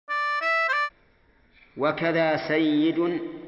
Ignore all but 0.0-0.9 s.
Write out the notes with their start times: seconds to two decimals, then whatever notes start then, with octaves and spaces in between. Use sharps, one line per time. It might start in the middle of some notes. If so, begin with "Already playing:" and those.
0.09 D5
0.41 E5
0.69 C5
0.73 D5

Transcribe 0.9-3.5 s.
وكذا سيد